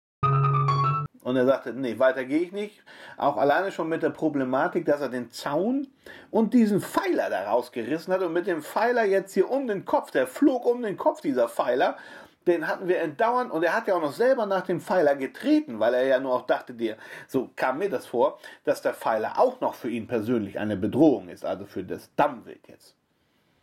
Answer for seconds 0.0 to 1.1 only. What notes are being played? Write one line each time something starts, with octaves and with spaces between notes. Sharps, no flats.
C#3 D#6
E6
D#6
D6
C#6
D3 E6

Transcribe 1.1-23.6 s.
und er sagte, nee, weiter gehe ich nicht. Auch alleine schon mit der Problematik, dass er den Zaun und diesen Pfeiler da rausgerissen hat und mit dem Pfeiler jetzt hier um den Kopf, der flog um den Kopf, dieser Pfeiler, den hatten wir entdauernd und er hat ja auch noch selber nach dem Pfeiler getreten, weil er ja nur auch dachte, dir, so kam mir das vor, dass der Pfeiler auch noch für ihn persönlich eine Bedrohung ist, also für das Dammwild jetzt.